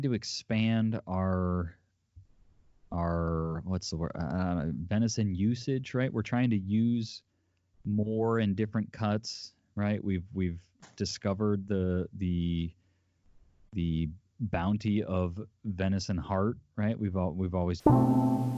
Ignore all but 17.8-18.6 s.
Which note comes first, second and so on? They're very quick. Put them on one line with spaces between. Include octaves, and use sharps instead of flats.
D4 B2 C4 A3